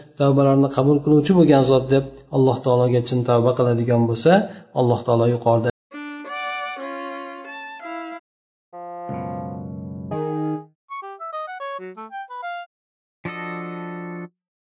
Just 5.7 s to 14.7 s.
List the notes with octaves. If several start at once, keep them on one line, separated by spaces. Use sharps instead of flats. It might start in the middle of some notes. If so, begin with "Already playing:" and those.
D4
D5 F#5
C#4 F4
A5
E4 F5
F3
C#2 F#2 B2
D#3 G#4
C#6
G4
E5
D#5
F#5
C#5
F#3
A3
G5
B4
F5
F3 D4 F#4 A4 D#5